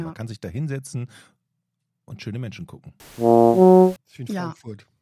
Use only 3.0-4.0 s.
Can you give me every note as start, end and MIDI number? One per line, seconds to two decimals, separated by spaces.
3.20 3.51 46
3.56 3.86 54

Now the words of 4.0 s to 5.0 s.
Das ist wie in Ja. Frankfurt.